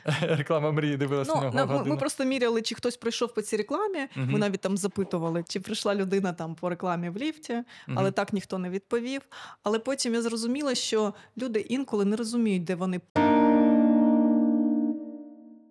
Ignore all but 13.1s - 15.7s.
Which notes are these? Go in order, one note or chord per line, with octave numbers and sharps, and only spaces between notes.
A#3 D4 D#4